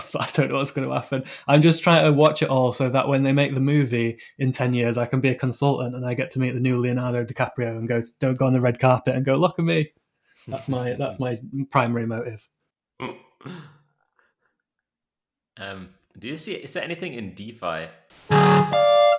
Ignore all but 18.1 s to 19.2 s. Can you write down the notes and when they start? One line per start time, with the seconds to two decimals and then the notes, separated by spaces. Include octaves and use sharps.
18.31 D3 F#3 G#4
18.73 D5 F5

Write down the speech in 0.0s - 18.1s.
I don't know what's going to happen. I'm just trying to watch it all so that when they make the movie in 10 years, I can be a consultant and I get to meet the new Leonardo DiCaprio and go, don't go on the red carpet and go, look at me. That's my, that's my primary motive. Um, do you see, is there anything in DeFi